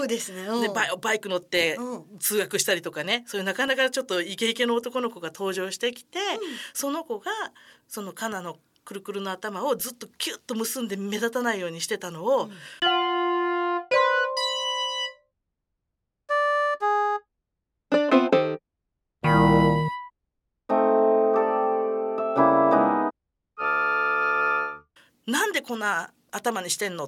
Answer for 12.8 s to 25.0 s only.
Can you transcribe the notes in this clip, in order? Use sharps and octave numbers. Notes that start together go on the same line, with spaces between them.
F4 F#5 F#7
B4 C5 D5 C6
B5
D5
G#4
D4 D5
B3 C4 F4 C5 E5
D#3 G4 A4 C5
C2 A#2 D#3 B5
A3 C4 D#4
G4 A4 D5
E5
C#3 G3 A#3 E4
G#3 B3 D#4
D2 A4 D6 D#6 F6